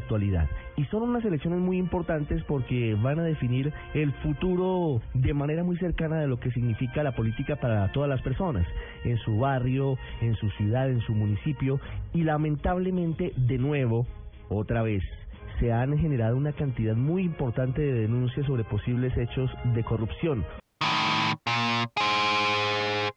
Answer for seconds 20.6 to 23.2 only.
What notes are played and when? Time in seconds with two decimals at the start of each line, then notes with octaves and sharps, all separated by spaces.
20.81 A2 D#3
21.47 A#2
21.97 G#4 C5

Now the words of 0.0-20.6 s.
actualidad. Y son unas elecciones muy importantes porque van a definir el futuro de manera muy cercana de lo que significa la política para todas las personas, en su barrio, en su ciudad, en su municipio. Y lamentablemente, de nuevo, otra vez, se han generado una cantidad muy importante de denuncias sobre posibles hechos de corrupción.